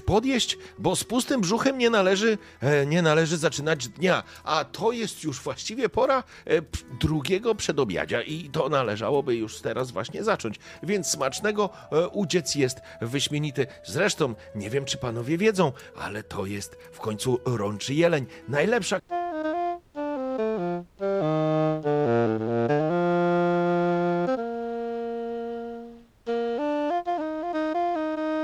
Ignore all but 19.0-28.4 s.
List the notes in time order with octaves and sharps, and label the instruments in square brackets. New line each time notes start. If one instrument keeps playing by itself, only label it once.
[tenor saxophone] F4
D#4
D#4
F4
D4
C4
A3
F3
G3
D#3
D3
A#2
A2
A2
A#2
D3
D#3
F3
C4
A#3
A#3
D4
F4
F4
D4
D#4
F4
D#4
F4
D#4
D#4